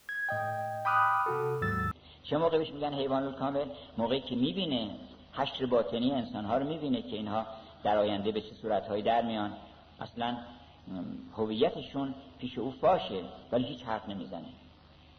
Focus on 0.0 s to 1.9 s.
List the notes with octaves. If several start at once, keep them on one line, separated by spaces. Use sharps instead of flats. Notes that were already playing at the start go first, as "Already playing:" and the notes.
G#6
A2 D#5 G5
G5 B5 D6 D#6 F6 F#6
C3 F#4 A4
D#2 G#2 F#3 E6 A6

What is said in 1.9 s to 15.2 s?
چه موقع بهش میگن حیوان الکامل موقعی که می‌بینه حشر باطنی انسان ها رو می‌بینه که اینها در آینده به چه صورتهایی در میان. اصلا هویتشون پیش او فاشه ولی هیچ حرف نمی‌زنه.